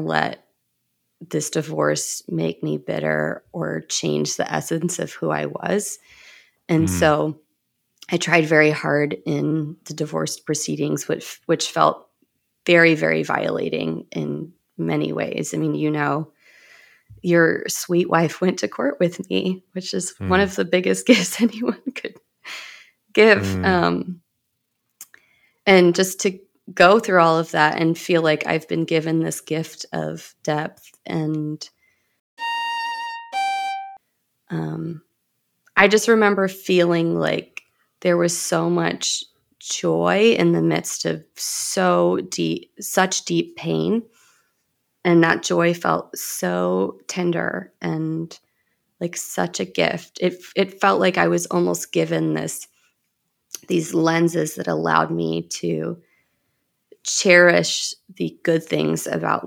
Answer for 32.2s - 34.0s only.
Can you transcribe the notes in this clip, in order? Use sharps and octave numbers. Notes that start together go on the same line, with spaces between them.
A#5
G5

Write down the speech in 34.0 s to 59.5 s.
um, I just remember feeling like there was so much joy in the midst of so deep, such deep pain. And that joy felt so tender and like such a gift. It, it felt like I was almost given this these lenses that allowed me to cherish the good things about